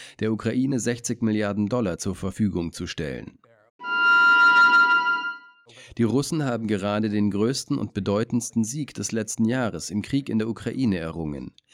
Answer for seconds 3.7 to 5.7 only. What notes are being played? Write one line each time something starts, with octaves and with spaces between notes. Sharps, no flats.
B5 F6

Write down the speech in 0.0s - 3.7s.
der Ukraine 60 Milliarden Dollar zur Verfügung zu stellen.